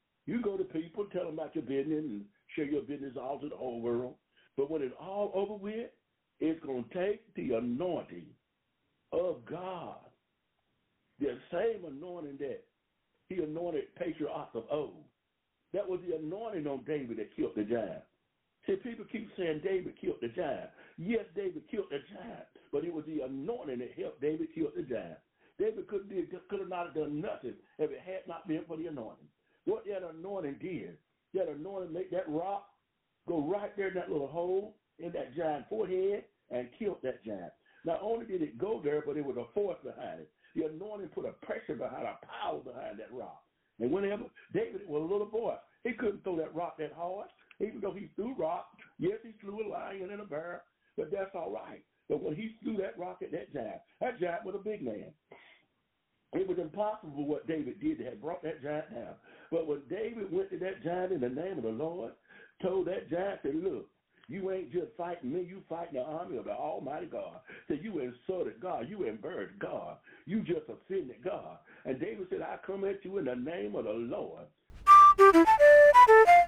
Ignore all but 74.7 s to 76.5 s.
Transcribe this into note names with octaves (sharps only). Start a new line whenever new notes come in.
D6
G4
E4
A5
D5
B5
A4
F5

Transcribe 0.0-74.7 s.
You go to people, tell them about your business, and share your business all to the whole world. But when it's all over with, it's going to take the anointing of God, the same anointing that he anointed patriarchs of old. That was the anointing on David that killed the giant. See, people keep saying David killed the giant. Yes, David killed the giant, but it was the anointing that helped David kill the giant. David could, could have not done nothing if it had not been for the anointing. What that anointing did, that anointing made that rock go right there in that little hole in that giant forehead and killed that giant. Not only did it go there, but it was a force behind it. The anointing put a pressure behind, a power behind that rock. And whenever David was a little boy, he couldn't throw that rock that hard. Even though he threw rock, yes, he slew a lion and a bear, but that's all right. But when he threw that rock at that giant, that giant was a big man. It was impossible what David did to have brought that giant down. But when David went to that giant in the name of the Lord, told that giant, said, look, you ain't just fighting me. You fighting the army of the Almighty God. So you insulted God. You embarrassed God. You just offended God. And David said, I come at you in the name of the Lord